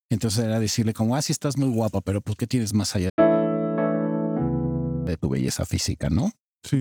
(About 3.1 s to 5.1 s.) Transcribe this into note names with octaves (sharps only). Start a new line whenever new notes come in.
E3 A3 D4 E4 A4 C#5
E3 A3 D4 A4 C#5
D2 C#3 E3 B3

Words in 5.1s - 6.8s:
de tu belleza física, no? Sí.